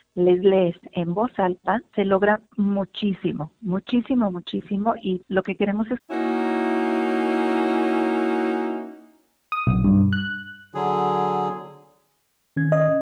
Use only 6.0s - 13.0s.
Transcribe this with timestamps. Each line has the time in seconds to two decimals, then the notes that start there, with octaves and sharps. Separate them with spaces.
6.10 A#3 C#4 D#4 E4 F#4
9.52 D#6
9.67 B1
9.84 G2
10.13 F#6
10.75 D3 F#3 G#4
12.56 D#3 C#4 G#6
12.72 D#5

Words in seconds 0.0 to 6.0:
les lees en voz alta, se logra muchísimo, muchísimo, muchísimo y lo que queremos es